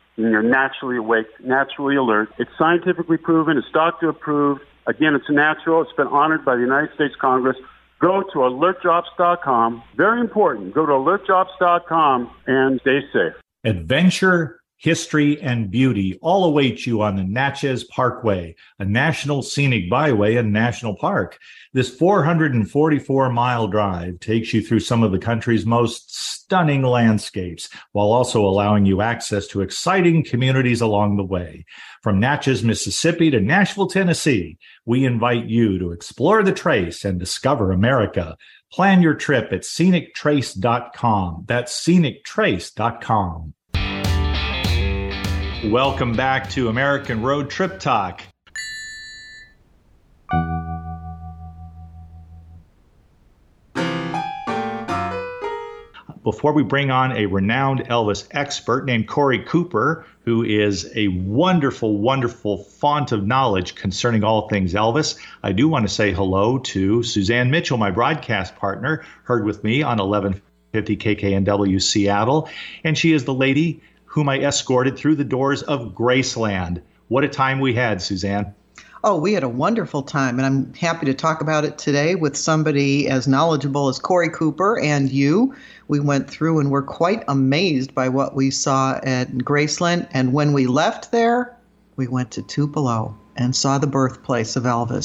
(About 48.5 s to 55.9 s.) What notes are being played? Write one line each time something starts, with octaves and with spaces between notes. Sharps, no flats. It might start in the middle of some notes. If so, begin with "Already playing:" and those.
A6 B6
E2 F#5 D6
C3 E3 F3
G5 G#5
A#2 A3 G4
F#2 F4 D6 E6
B4
G#4 A#4